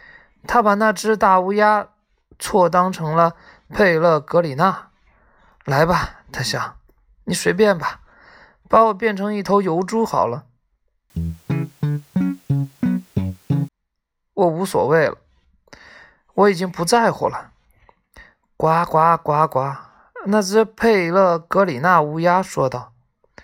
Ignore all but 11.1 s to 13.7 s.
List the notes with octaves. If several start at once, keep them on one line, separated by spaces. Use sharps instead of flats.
E2
C#3 E3
D3
F#3 C#4
C#3
F#3 B3
F#2
C#3 E3